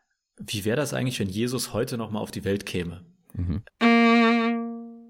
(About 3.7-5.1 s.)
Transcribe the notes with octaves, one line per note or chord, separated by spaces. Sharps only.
A#3